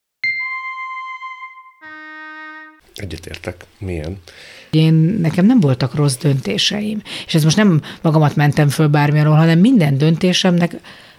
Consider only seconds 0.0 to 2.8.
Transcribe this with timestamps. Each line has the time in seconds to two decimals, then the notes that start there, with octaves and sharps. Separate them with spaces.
0.24 C7
0.41 C6
1.82 D#4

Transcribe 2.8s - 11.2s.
Egyetértek. Milyen? Én, nekem nem voltak rossz döntéseim. És ez most nem magamat mentem föl bármilyenről, hanem minden döntésemnek